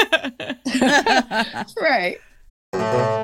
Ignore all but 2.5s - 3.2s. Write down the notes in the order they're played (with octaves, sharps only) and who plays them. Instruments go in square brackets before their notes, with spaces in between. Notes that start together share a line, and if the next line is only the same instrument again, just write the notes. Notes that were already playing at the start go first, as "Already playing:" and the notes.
[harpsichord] F#2
[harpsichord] A2 [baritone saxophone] A3
[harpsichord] B2
A2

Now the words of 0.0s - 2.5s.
right,